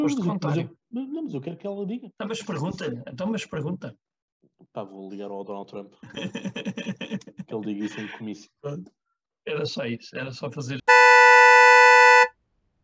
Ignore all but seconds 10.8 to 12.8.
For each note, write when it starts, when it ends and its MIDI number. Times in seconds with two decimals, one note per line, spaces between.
10.88 12.23 71
10.88 12.23 81